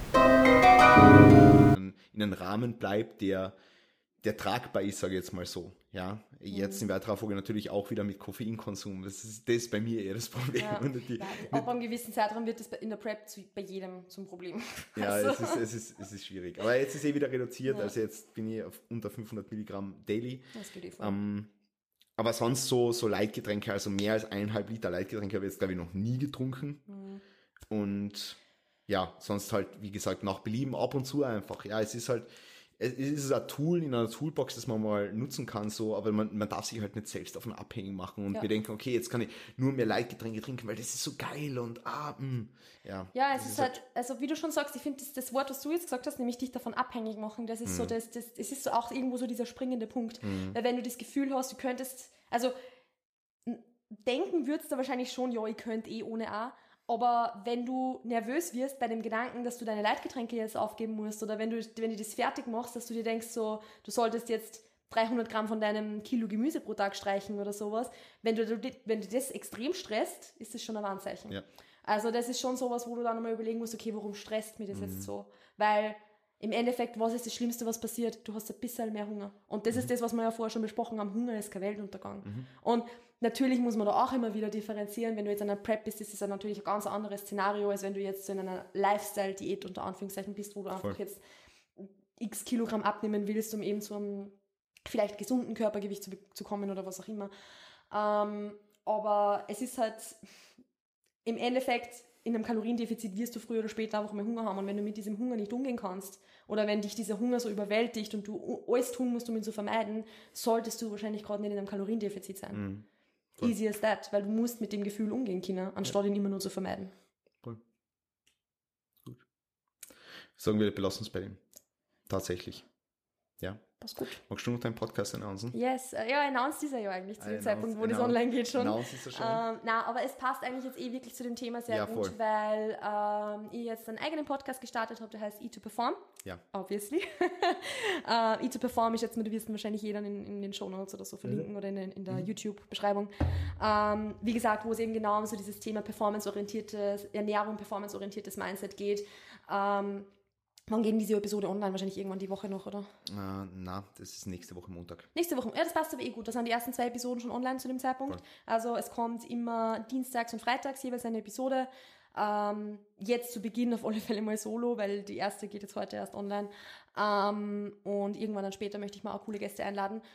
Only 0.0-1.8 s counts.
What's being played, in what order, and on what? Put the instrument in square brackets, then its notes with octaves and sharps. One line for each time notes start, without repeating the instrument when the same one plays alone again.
[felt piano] C4 [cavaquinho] C5 D#5 E5
[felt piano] B4 C7 [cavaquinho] D#5
[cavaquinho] F#4 D6
[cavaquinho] D5 D#5 B5 [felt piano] D#6 F#6 D7
[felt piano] D2 G#2 C3
[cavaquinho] F5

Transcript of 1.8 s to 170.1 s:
einem, in einem Rahmen bleibt, der, der tragbar ist, sage ich jetzt mal so. Ja, jetzt in weiterer Folge natürlich auch wieder mit Koffeinkonsum. Das ist, das ist bei mir eher das Problem. Ja. Die, ja, ab einem gewissen Zeitraum wird das in der Prep zu, bei jedem zum Problem. Ja, Also, es, ist, es, ist, es ist schwierig. Aber jetzt ist eh wieder reduziert, Ja. also jetzt bin ich auf unter 500 Milligramm daily. das geht eh voll. Ähm, aber sonst so, so Leitgetränke, also mehr als eineinhalb Liter Leitgetränke habe ich jetzt, glaube ich, noch nie getrunken. Mhm. Und ja, sonst halt, wie gesagt, nach Belieben ab und zu einfach. Ja, es ist halt, es ist ein Tool in einer Toolbox, das man mal nutzen kann, so, aber man, man darf sich halt nicht selbst davon abhängig machen und Ja. wir denken, okay, jetzt kann ich nur mehr Leitgetränke trinken, weil das ist so geil und ah, mh. ja. Ja, es Das ist halt, also wie du schon sagst, ich finde das, das Wort, was du jetzt gesagt hast, nämlich dich davon abhängig machen, das ist so, das, das, es ist so auch irgendwo so dieser springende Punkt. Weil wenn du das Gefühl hast, du könntest, also denken würdest du wahrscheinlich schon, ja, ich könnte eh ohne A, aber wenn du nervös wirst bei dem Gedanken, dass du deine Leitgetränke jetzt aufgeben musst oder wenn du, wenn du das fertig machst, dass du dir denkst so, du solltest jetzt 300 Gramm von deinem Kilo Gemüse pro Tag streichen oder sowas, wenn du, wenn du das extrem stresst, ist das schon ein Warnzeichen. Ja. Also das ist schon sowas, wo du dann mal überlegen musst, okay, warum stresst mich das Mhm. jetzt so? Weil im Endeffekt, was ist das Schlimmste, was passiert? Du hast ein bisschen mehr Hunger. Und das Mhm. ist das, was wir ja vorher schon besprochen haben. Hunger ist kein Weltuntergang. Und natürlich muss man da auch immer wieder differenzieren. Wenn du jetzt an einer Prep bist, ist das natürlich ein ganz anderes Szenario, als wenn du jetzt so in einer Lifestyle-Diät unter Anführungszeichen bist, wo du einfach Voll. jetzt x Kilogramm abnehmen willst, um eben zu einem vielleicht gesunden Körpergewicht zu, zu kommen oder was auch immer. Ähm, aber es ist halt im Endeffekt, in einem Kaloriendefizit wirst du früher oder später einfach mal Hunger haben. Und wenn du mit diesem Hunger nicht umgehen kannst, oder wenn dich dieser Hunger so überwältigt und du alles tun musst, um ihn zu vermeiden, solltest du wahrscheinlich gerade nicht in einem Kaloriendefizit sein. Easy as that, weil du musst mit dem Gefühl umgehen können, anstatt ihn immer nur zu vermeiden. Voll. Gut. Sagen wir, belassen es bei dem. Tatsächlich. Ja. Passt gut. Magst du noch deinen Podcast announcen? Yes, äh, ja, announced ist er ja eigentlich zu dem Announce- Zeitpunkt, wo das online geht schon. announce ist er schon. Ähm, na, aber es passt eigentlich jetzt eh wirklich zu dem Thema sehr Ja, gut, voll. weil ähm, ich jetzt einen eigenen Podcast gestartet habe, der heißt E2Perform. Ja. Obviously. äh, E2Perform ist jetzt, du wirst wahrscheinlich jeder in, in den Shownotes oder so Mhm. verlinken oder in, in der YouTube-Beschreibung. Ähm, wie gesagt, wo es eben genau um so dieses Thema performanceorientiertes Ernährung, performanceorientiertes Mindset geht. Ähm, Wann gehen diese Episode online? Wahrscheinlich irgendwann die Woche noch, oder? Äh, na, das ist nächste Woche Montag. Nächste Woche. Ja, das passt aber eh gut. Da sind die ersten zwei Episoden schon online zu dem Zeitpunkt. Voll. Also es kommt immer dienstags und freitags jeweils eine Episode. Ähm, jetzt zu Beginn auf alle Fälle mal solo, weil die erste geht jetzt heute erst online. Ähm, und irgendwann dann später möchte ich mal auch coole Gäste einladen.